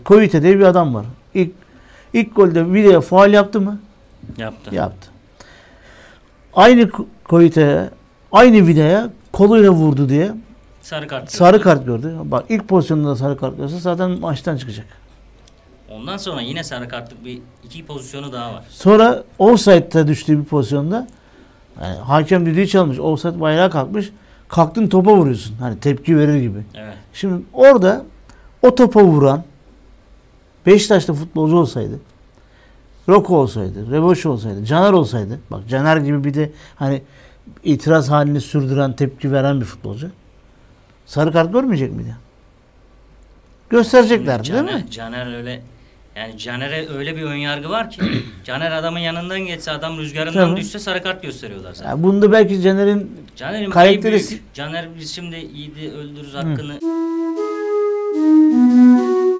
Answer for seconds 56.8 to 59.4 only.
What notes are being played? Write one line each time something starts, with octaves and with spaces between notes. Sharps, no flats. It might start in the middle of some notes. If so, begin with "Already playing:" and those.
E4
G#4
D#4
B3
B3
F#4